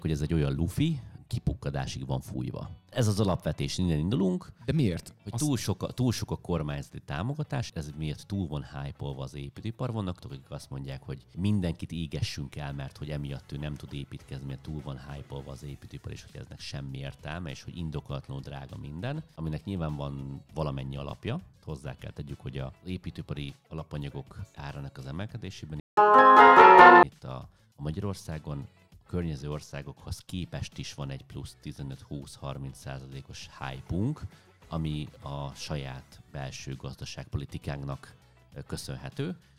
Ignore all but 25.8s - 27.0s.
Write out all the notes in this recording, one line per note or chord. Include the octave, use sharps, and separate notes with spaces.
G#3
C4 G#5
G#4 B4 F5 A#5
F#3 A4 A#4 A5
F3 B3 F4 F5